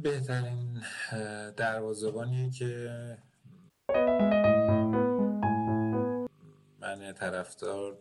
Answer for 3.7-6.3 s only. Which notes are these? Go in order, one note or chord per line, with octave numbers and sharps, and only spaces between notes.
C#5
B3 D#5
E5
G#3 E5
D#5
A2 D#5
A2
B3
G#3
A2 G#5
A2
B3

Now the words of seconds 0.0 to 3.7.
بهترین دروازبانیه که